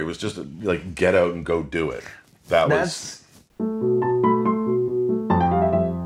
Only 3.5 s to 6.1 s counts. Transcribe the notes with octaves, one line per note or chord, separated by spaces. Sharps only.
A3
B2
B2 A5
A3 B5
A3 C6
B2
B2
A3
F2 A5
G5
G3 F5
E5
F2 E5